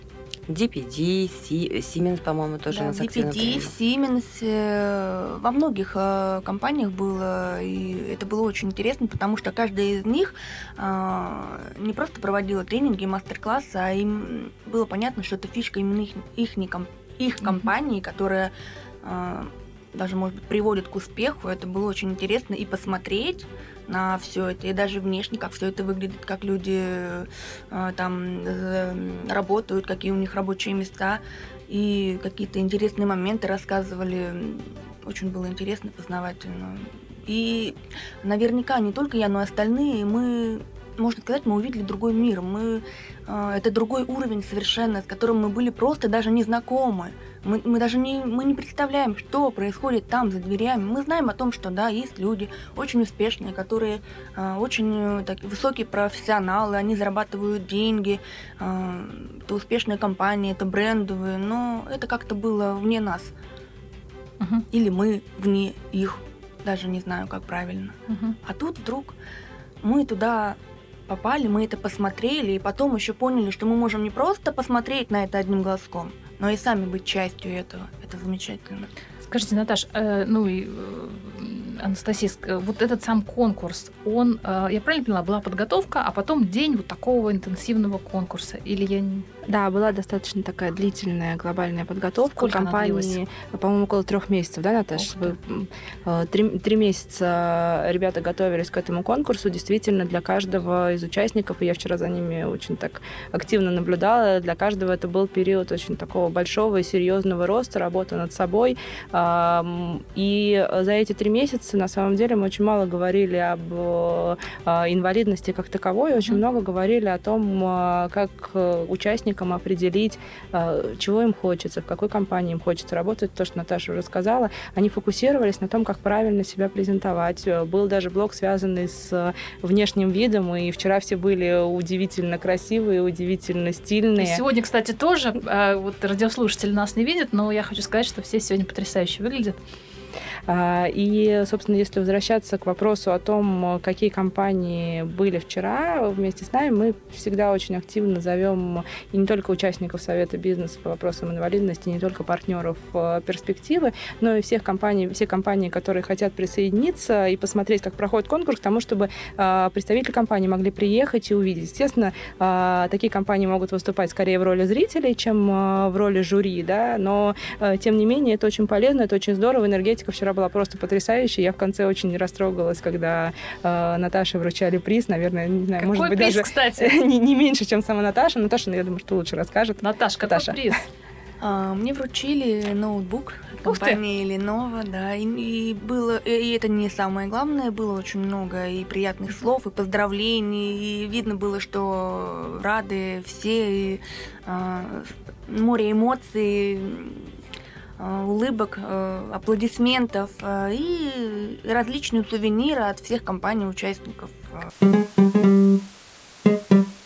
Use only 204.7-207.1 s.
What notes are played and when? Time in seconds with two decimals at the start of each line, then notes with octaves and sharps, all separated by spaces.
204.82 G3
204.93 G#3
205.18 G3
205.35 G#3
205.43 G3
206.46 G#3
206.71 G3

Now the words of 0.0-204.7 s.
DPD, Siemens, по-моему, тоже да, нас активно DPD, Siemens, э, во многих э, компаниях было, и это было очень интересно, потому что каждая из них э, не просто проводила тренинги, мастер-классы, а им было понятно, что это фишка именно их, их, их компании, которая даже, может быть, приводит к успеху. Это было очень интересно и посмотреть на все это, и даже внешне, как все это выглядит, как люди э, там э, работают, какие у них рабочие места, и какие-то интересные моменты рассказывали. Очень было интересно, познавательно. И наверняка не только я, но и остальные, мы можно сказать, мы увидели другой мир. Мы, э, это другой уровень совершенно, с которым мы были просто даже не знакомы. Мы, мы даже не, мы не представляем, что происходит там за дверями. Мы знаем о том, что да, есть люди очень успешные, которые э, очень э, так, высокие профессионалы, они зарабатывают деньги, э, это успешные компании, это брендовые, но это как-то было вне нас. Угу. Или мы вне их, даже не знаю, как правильно. Угу. А тут вдруг мы туда попали, мы это посмотрели, и потом еще поняли, что мы можем не просто посмотреть на это одним глазком, но и сами быть частью этого. Это замечательно. Скажите, Наташ, э, ну и э, Анастасия, э, вот этот сам конкурс, он, э, я правильно поняла, была подготовка, а потом день вот такого интенсивного конкурса? Или я не... Да, была достаточно такая длительная глобальная подготовка Сколько компании, по-моему, около трех месяцев, да, Наташа? Вы, э, три, три месяца ребята готовились к этому конкурсу, действительно, для каждого из участников, и я вчера за ними очень так активно наблюдала, для каждого это был период очень такого большого и серьезного роста, работы над собой, и за эти три месяца на самом деле мы очень мало говорили об э, инвалидности как таковой, очень много говорили о том, э, как э, участникам определить, чего им хочется, в какой компании им хочется работать, то, что Наташа уже сказала. Они фокусировались на том, как правильно себя презентовать. Был даже блог, связанный с внешним видом, и вчера все были удивительно красивые, удивительно стильные. И сегодня, кстати, тоже, вот радиослушатели нас не видят, но я хочу сказать, что все сегодня потрясающе выглядят. А, и, собственно, если возвращаться к вопросу о том, какие компании были вчера вместе с нами, мы всегда очень активно зовем и не только участников Совета бизнеса по вопросам инвалидности, не только партнеров э, перспективы, но и всех компаний, все компании, которые хотят присоединиться и посмотреть, как проходит конкурс, к тому, чтобы а, представители компании могли приехать и увидеть. Естественно, а, такие компании могут выступать скорее в роли зрителей, чем в роли жюри, да, но э, тем не менее это очень полезно, это очень здорово, энергетика вчера была просто потрясающая. Я в конце очень растрогалась, когда э, Наташе вручали приз. Наверное, не знаю, какой может быть, приз, даже кстати? не, не меньше, чем сама Наташа. Наташа, ну, я думаю, что лучше расскажет. Наташа, какой Наташа. приз? А, мне вручили ноутбук компании Lenovo, да, и, и было, и это не самое главное, было очень много и приятных слов, и поздравлений, и видно было, что рады все, и, а, море эмоций, Э, улыбок, э, аплодисментов э, и различные сувениры от всех компаний-участников